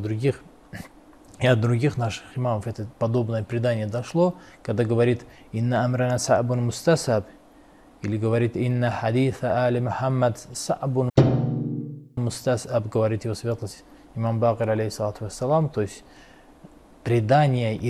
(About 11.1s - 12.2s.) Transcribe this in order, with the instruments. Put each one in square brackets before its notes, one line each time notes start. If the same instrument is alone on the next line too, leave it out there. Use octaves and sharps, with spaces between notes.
[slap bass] B2 D3 E3 A#3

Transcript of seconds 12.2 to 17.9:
мустасаб», говорит его светлость имам Бакр, алейхиссалату вассалам, то есть предания и